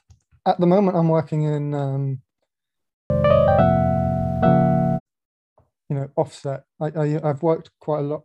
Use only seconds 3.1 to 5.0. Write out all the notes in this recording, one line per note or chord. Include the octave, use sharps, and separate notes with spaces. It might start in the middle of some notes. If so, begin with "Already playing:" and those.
Already playing: F2 C3 D#3 G#3 C5 D5
D5
C#5 D#5
G5
F2 C3 F3 A#3 E5 F#5
C#3 F3 A#3 E5 F#5